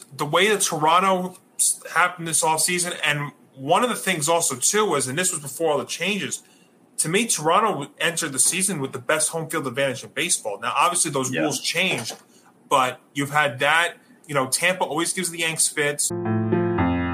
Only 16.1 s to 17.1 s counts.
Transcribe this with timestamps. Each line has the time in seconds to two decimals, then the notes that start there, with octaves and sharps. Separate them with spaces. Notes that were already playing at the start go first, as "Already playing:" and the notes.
Already playing: A2 F3
16.25 A2
16.52 F3
16.78 F2